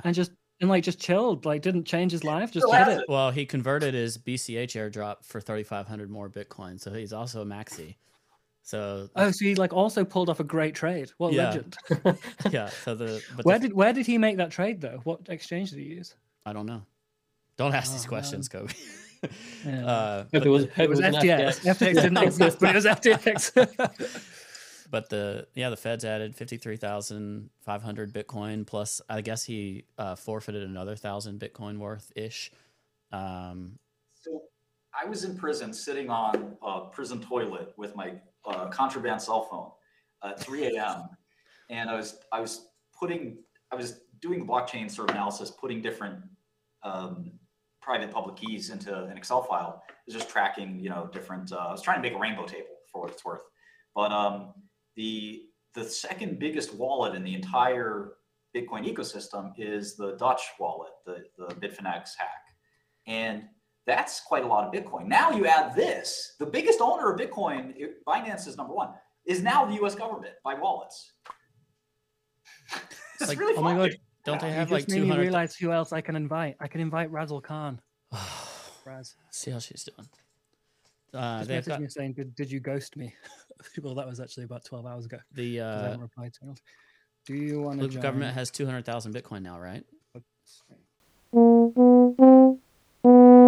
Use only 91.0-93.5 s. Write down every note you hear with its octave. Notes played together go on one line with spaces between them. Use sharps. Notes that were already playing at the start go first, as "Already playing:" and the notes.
A#3
B3
C4
B3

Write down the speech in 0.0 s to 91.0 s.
and just and like just chilled, like didn't change his life, just did it. it. Well, he converted his BCH airdrop for 3,500 more Bitcoin. So he's also a maxi. So Oh, so he like also pulled off a great trade. What Yeah. legend! yeah. So the but where the- did where did he make that trade though? What exchange did he use? I don't know. Don't ask these Oh, questions, Cobie. Yeah. uh, If but it was, the- if It was an FTX. FTX didn't exist, but it was FTX. But the yeah the feds added 53500 bitcoin plus i guess he uh, forfeited another thousand bitcoin worth ish um So I was in prison sitting on a prison toilet with my uh, contraband cell phone at 3 a.m. And I was I was putting I was doing blockchain sort of analysis, putting different um, private public keys into an Excel file. I was just tracking, you know, different. Uh, I was trying to make a rainbow table for what it's worth. But um, the the second biggest wallet in the entire Bitcoin ecosystem is the Dutch wallet, the the Bitfinex hack. And that's quite a lot of Bitcoin. Now you add this. The biggest owner of Bitcoin, it- Binance is number one, is now the US government by wallets. It's Like, really oh my. God. don't they you have just like made me 200 realize who else I can invite. I can invite Razzlekhan. Raz. see how she's doing uh Just they've messaged got me saying, "Did did you ghost me?" well, that was actually about twelve hours ago. the 'cause I uh haven't replied to it. Do you want to? the government has 200000 bitcoin now right